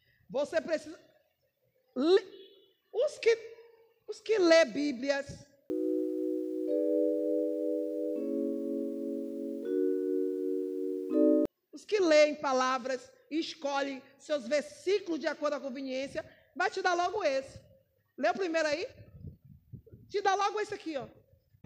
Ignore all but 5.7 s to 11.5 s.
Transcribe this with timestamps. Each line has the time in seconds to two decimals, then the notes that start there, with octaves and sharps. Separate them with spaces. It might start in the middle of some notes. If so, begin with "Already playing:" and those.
Already playing: D#4 F#4 B4
6.68 D#4 G#4 B4 D5
8.15 A#3 C#4 E4 G#4 C#5
9.63 D4 F#4 A#4
11.10 C4 D#4 F#4 A4 D5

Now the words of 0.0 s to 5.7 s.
Você precisa. Os que, os que lê Bíblias,